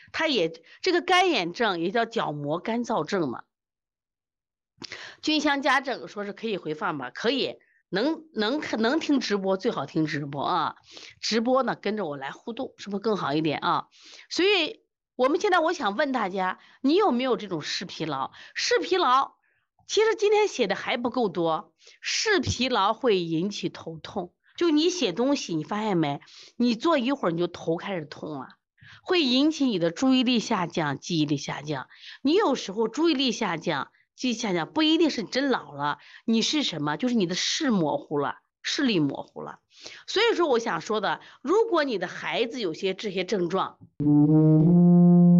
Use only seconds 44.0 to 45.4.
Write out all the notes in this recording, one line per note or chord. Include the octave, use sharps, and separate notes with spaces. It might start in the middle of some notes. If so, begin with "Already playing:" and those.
Already playing: D3
D#3
F3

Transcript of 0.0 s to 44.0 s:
它也这个干眼症也叫角膜干燥症嘛。菌香家政说是可以回放吧？可以。能能能听直播最好听直播啊，直播呢跟着我来互动，是不是更好一点啊？所以我们现在我想问大家，你有没有这种视疲劳？视疲劳，其实今天写的还不够多。视疲劳会引起头痛，就你写东西，你发现没？你坐一会儿你就头开始痛了，会引起你的注意力下降、记忆力下降。你有时候注意力下降。记下下，不一定是你真老了，你是什么？就是你的视模糊了，视力模糊了。所以说，我想说的，如果你的孩子有些这些症状，